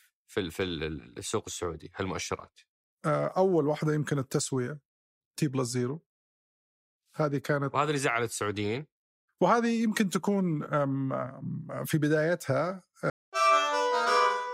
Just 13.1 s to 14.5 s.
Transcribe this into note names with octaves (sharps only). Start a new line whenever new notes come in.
G4 E5
D4
B4
A#3 D#4
G#3 G4 B4
B4